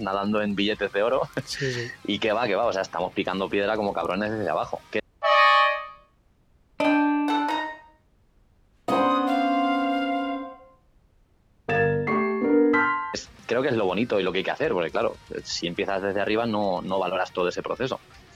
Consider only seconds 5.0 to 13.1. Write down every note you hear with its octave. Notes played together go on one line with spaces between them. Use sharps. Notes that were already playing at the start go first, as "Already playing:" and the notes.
D5 D#5 G#5 C#6
D4 D#5 G5
A4 F#5
D#4 A#5
B3 C#4 D4 C5 F#5 D#6
F5
G1 A#4 F5 G#6 A6 E7
A3 G4 C#6 C7
B3 D4 A#4
A5 C6 F6 G6 B6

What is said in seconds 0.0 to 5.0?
Nadando en billetes de oro. Sí, sí. Y que va, que va, o sea, estamos picando piedra como cabrones desde abajo, que